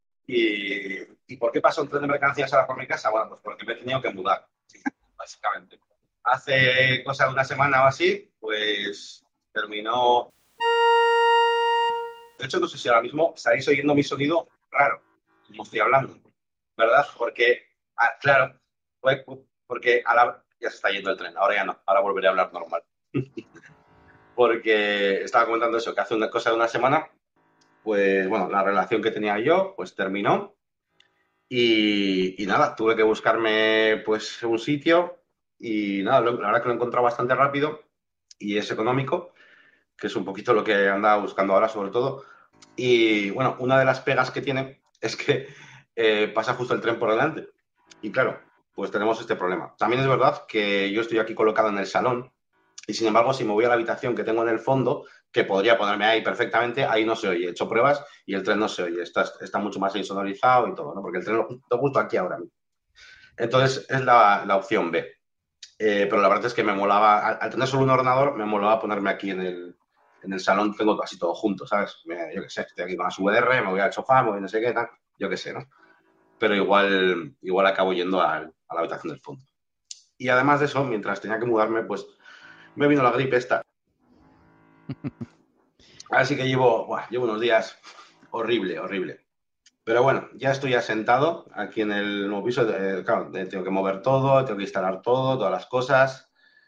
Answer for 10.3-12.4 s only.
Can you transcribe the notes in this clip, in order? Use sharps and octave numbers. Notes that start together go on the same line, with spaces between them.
A#4 A#5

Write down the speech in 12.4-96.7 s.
De hecho, no sé si ahora mismo estaréis oyendo mi sonido raro, como estoy hablando, ¿verdad? Porque, ah, claro, fue porque ahora ya se está yendo el tren, ahora ya no, ahora volveré a hablar normal. porque estaba comentando eso, que hace una cosa de una semana, pues bueno, la relación que tenía yo, pues terminó. Y, nada, tuve que buscarme pues un sitio y nada, la verdad que lo he encontrado bastante rápido y es económico, que es un poquito lo que andaba buscando ahora sobre todo. Y bueno, una de las pegas que tiene es que eh, pasa justo el tren por delante. Y claro, pues tenemos este problema. También es verdad que yo estoy aquí colocado en el salón y sin embargo si me voy a la habitación que tengo en el fondo, que podría ponerme ahí perfectamente, ahí no se oye. He hecho pruebas y el tren no se oye. Está, está mucho más insonorizado y todo, ¿no? Porque el tren lo justo aquí ahora mismo. Entonces es la, opción B. Eh, pero la verdad es que me molaba, al, tener solo un ordenador, me molaba ponerme aquí en el, en el salón, tengo casi todo junto, ¿sabes? yo qué sé, estoy aquí con las VDR, me voy al sofá, me voy no sé qué, tal, yo qué sé, ¿no? Pero igual, igual acabo yendo al, a la habitación del fondo. Y además de eso, mientras tenía que mudarme, pues me vino la gripe esta. Así que llevo, llevo unos días horrible, horrible. Pero bueno, ya estoy asentado aquí en el nuevo piso. claro, tengo que mover todo, tengo que instalar todo, todas las cosas.